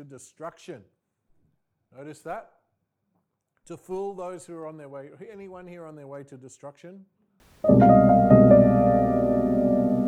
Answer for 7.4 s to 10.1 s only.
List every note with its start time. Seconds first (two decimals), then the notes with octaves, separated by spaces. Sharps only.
7.64 D#5
7.68 C2 B2 G#3 D5
7.81 F5
7.89 D#5
8.09 F5
8.30 C2 B2 G#3 D#5
8.50 D5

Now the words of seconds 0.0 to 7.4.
destruction. Notice that? To fool those who are on their way. Anyone here on their way to destruction?